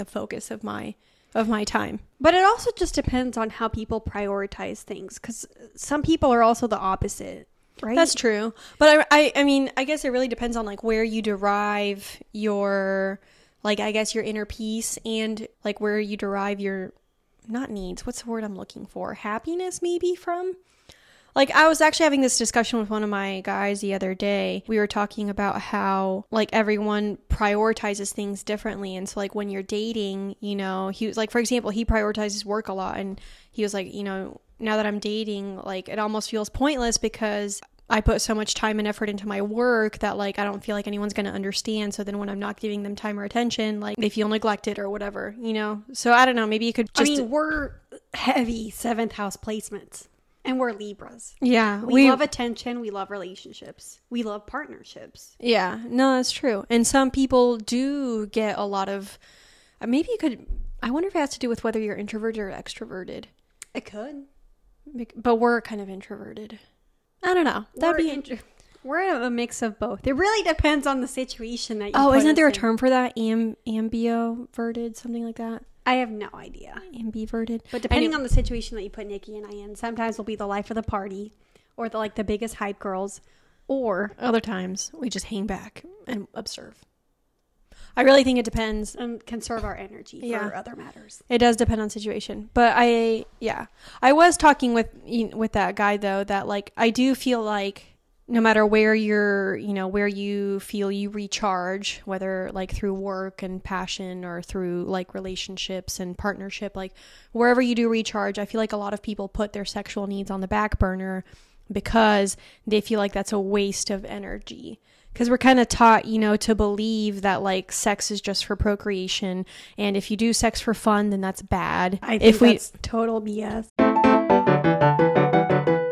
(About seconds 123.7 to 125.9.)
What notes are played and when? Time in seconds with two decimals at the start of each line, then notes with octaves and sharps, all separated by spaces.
123.79 A3 C4 E4
123.96 A5
124.04 A3 C4
124.13 E4
124.30 G3 B3 A5
124.47 D3 F#3 D5
124.64 E3 D5
124.81 D3 A5
124.99 E3 B4
125.15 D3 F#3 F#5
125.33 E3 G3 F#5
125.49 D3 F#3 B4
125.67 E3 B4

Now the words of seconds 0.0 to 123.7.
focus of my of my time. But it also just depends on how people prioritize things cuz some people are also the opposite right? That's true. But I, I, I mean, I guess it really depends on like where you derive your, like, I guess your inner peace and like where you derive your, not needs. What's the word I'm looking for? Happiness, maybe from. Like I was actually having this discussion with one of my guys the other day. We were talking about how like everyone prioritizes things differently and so like when you're dating, you know, he was like for example, he prioritizes work a lot and he was like, you know, now that I'm dating, like it almost feels pointless because I put so much time and effort into my work that like I don't feel like anyone's going to understand. So then when I'm not giving them time or attention, like they feel neglected or whatever, you know? So I don't know. Maybe you could just. I mean, we're heavy seventh house placements and we're Libras. Yeah. We, we love attention. We love relationships. We love partnerships. Yeah. No, that's true. And some people do get a lot of. Uh, maybe you could. I wonder if it has to do with whether you're introverted or extroverted. It could. But we're kind of introverted. I don't know. That'd we're be. In, we're a mix of both. It really depends on the situation that you. Oh, isn't there a term for that? Am ambioverted, something like that. I have no idea. Ambiverted. But depending on the situation that you put Nikki and I in, sometimes we'll be the life of the party, or the like the biggest hype girls, or other times we just hang back and observe. I really think it depends and conserve our energy yeah. for other matters. It does depend on situation, but I yeah, I was talking with with that guy though that like I do feel like no matter where you're, you know, where you feel you recharge, whether like through work and passion or through like relationships and partnership, like wherever you do recharge, I feel like a lot of people put their sexual needs on the back burner because they feel like that's a waste of energy because we're kind of taught, you know, to believe that like sex is just for procreation, and if you do sex for fun, then that's bad. I think if we that's total BS.